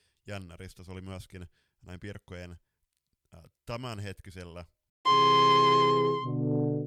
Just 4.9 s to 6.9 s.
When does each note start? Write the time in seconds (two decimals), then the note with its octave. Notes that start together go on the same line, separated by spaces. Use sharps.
5.06 C3 E3 G#4 C6
6.21 B2 D3